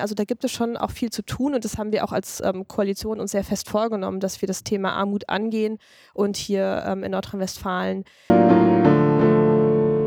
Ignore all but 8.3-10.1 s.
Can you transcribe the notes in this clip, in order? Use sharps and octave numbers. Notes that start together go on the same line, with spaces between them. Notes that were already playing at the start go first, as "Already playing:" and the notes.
Already playing: A2 F#3 A#3 D4 F4
A2 F#3 A#3 D4 F4
D3 F3 A3
D3 F3 A3